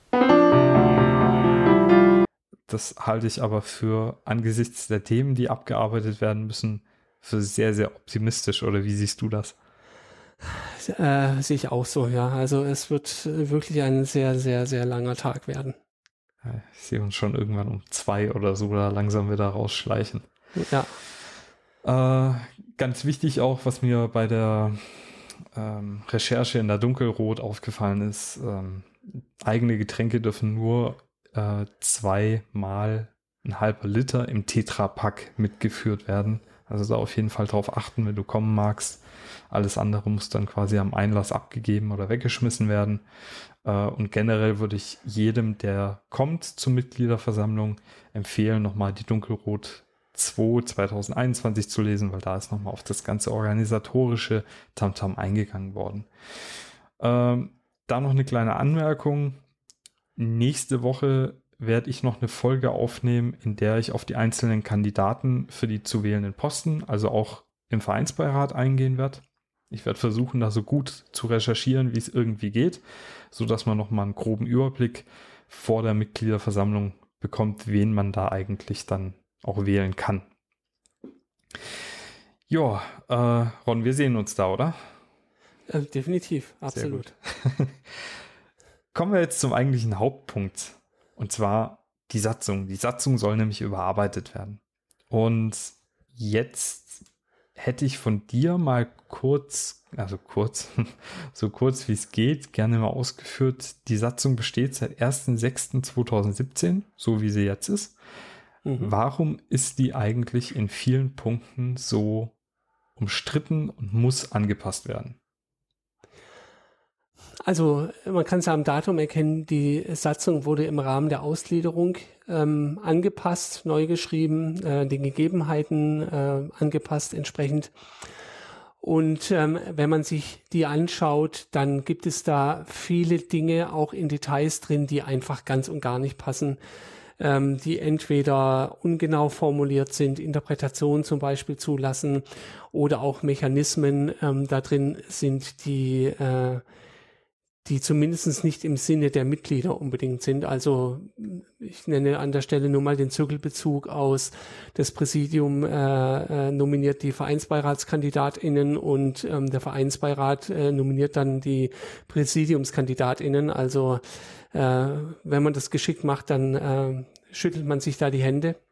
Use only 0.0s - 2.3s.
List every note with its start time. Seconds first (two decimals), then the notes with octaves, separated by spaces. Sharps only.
0.13 B3
0.21 C4
0.29 F3 D4
0.52 C3
0.75 D2
0.97 C3
1.21 D2
1.44 F3
1.66 G3 E4
1.89 G3 F4